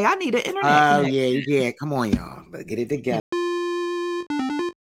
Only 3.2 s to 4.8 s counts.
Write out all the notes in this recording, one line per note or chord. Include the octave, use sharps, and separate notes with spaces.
F4
D4
C4
D4
F4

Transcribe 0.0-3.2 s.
I need an internet. Oh yeah, yeah. Come on, y'all. Let's get it together.